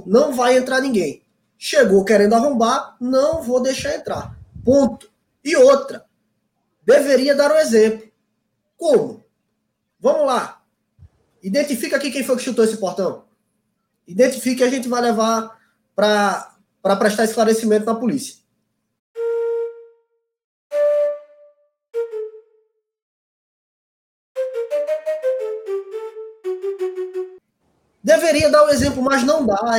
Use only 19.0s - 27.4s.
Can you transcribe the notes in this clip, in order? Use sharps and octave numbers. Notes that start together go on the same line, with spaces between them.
A#4
D5
A#4
A4
C5
A#4
D5
D#5
D#5
C5
A4
G4
A4
F#4
G4
F#4
F#4
F#4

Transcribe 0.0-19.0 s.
Não vai entrar ninguém. Chegou querendo arrombar, não vou deixar entrar. Ponto. E outra. Deveria dar um exemplo. Como? Vamos lá. Identifica aqui quem foi que chutou esse portão. Identifique e a gente vai levar para prestar esclarecimento na polícia.